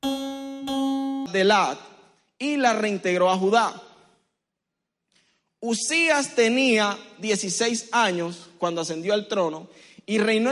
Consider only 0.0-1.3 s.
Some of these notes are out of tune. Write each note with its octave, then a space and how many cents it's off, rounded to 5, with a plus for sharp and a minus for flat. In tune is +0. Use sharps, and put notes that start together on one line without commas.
C#4 -30
C#4 -40